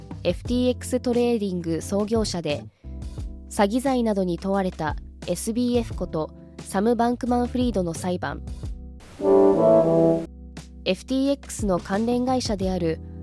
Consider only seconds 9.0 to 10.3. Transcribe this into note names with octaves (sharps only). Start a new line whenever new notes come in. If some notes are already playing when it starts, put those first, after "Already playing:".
A2 G3 D4
A2 E3 A#3 E4
E2 E3 G3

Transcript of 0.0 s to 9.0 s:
FTX トレーディング創業者で 詐欺罪などに問われた SBF こと サム・バンクマンフリードの裁判。